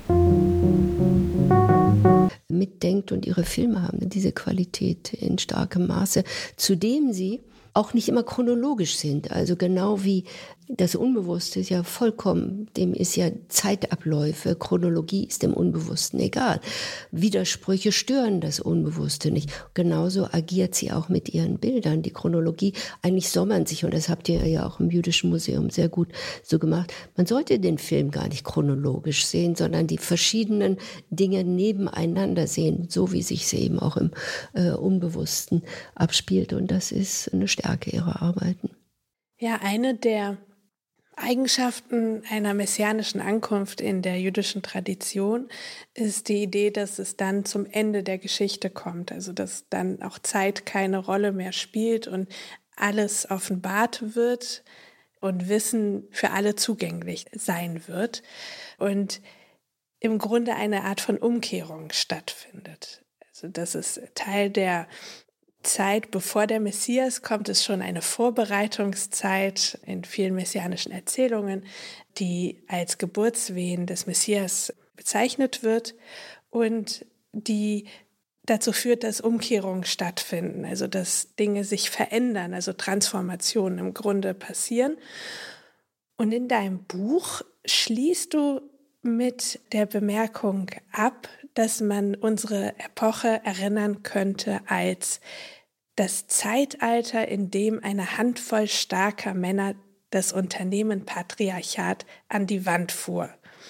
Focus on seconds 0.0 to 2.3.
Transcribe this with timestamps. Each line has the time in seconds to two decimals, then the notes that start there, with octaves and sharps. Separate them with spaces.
0.09 F2 F4
0.27 D#3 F#3
0.45 F2
0.62 D#3 F#3
0.80 D#2
0.99 C#3 F#3
1.15 D#2
1.34 C#3 F#3
1.51 G#2 F#4
1.69 D#3 F#3 F#4
1.87 G#2
2.05 D#3 F#3 F#4